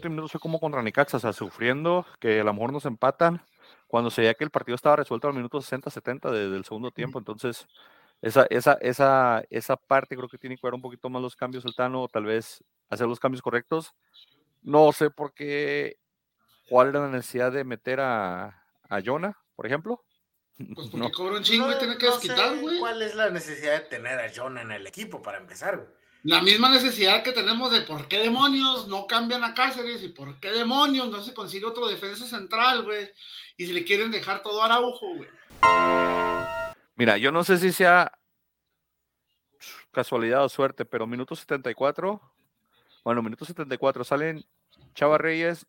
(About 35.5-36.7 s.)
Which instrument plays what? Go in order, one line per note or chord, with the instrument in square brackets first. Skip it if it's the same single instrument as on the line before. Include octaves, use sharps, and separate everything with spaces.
[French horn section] F2 [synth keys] E5 A#5 F6 [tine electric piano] C6